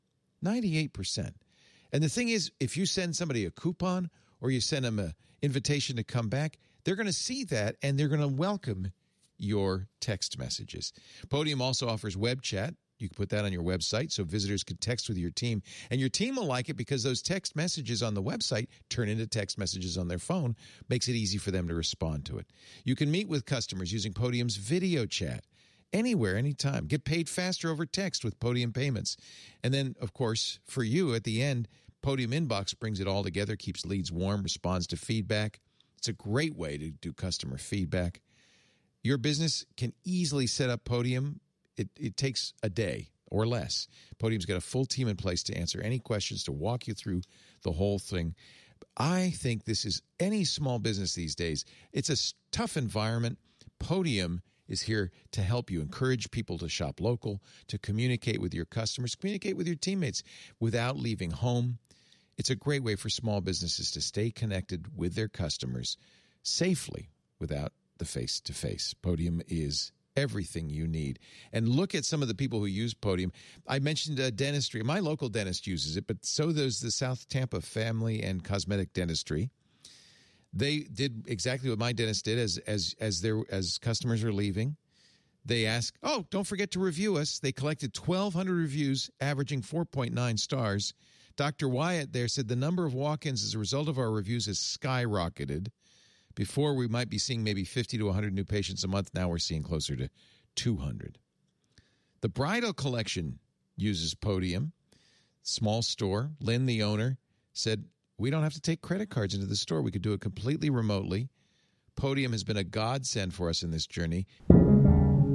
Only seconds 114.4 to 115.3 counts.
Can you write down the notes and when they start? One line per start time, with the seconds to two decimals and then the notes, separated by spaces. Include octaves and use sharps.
114.50 D#2 C#3 F3
114.68 G#3
114.84 D#2 C#3 G3
115.18 C#3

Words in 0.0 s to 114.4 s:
98%. And the thing is, if you send somebody a coupon or you send them an invitation to come back, they're going to see that and they're going to welcome your text messages. Podium also offers web chat. You can put that on your website so visitors can text with your team. And your team will like it because those text messages on the website turn into text messages on their phone, makes it easy for them to respond to it. You can meet with customers using Podium's video chat. Anywhere, anytime. Get paid faster over text with Podium payments. And then, of course, for you at the end, Podium Inbox brings it all together, keeps leads warm, responds to feedback. It's a great way to do customer feedback. Your business can easily set up Podium. It, it takes a day or less. Podium's got a full team in place to answer any questions, to walk you through the whole thing. I think this is any small business these days. It's a tough environment. Podium is here to help you encourage people to shop local, to communicate with your customers, communicate with your teammates without leaving home. It's a great way for small businesses to stay connected with their customers safely without the face to face. Podium is everything you need. And look at some of the people who use Podium. I mentioned uh, dentistry. My local dentist uses it, but so does the South Tampa Family and Cosmetic Dentistry. They did exactly what my dentist did as as as their as customers are leaving. They ask, "Oh, don't forget to review us." They collected 1200 reviews averaging 4.9 stars. Dr. Wyatt there said the number of walk-ins as a result of our reviews has skyrocketed. Before we might be seeing maybe 50 to 100 new patients a month, now we're seeing closer to 200. The bridal collection uses Podium. Small store. Lynn, the owner, said, We don't have to take credit cards into the store. We could do it completely remotely. Podium has been a godsend for us in this journey.